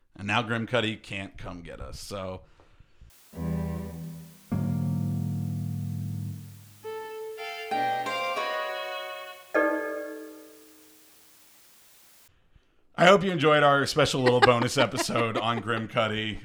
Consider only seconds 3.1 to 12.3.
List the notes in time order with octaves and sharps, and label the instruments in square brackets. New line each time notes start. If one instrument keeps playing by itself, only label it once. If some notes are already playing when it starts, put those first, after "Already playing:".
[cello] E2 G3
[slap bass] G#2 D3 F#3 A#3
[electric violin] A4
[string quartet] A4 F5 G5
[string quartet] B2 D4 D#5 [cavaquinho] G5
[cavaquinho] C5 [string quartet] F5 D6
[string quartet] F#4 [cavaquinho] B4 C#5 D#5
[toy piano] D#4 G4 A4 B4 D5 D#5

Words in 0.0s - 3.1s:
and now Grim Cutty can't come get us. So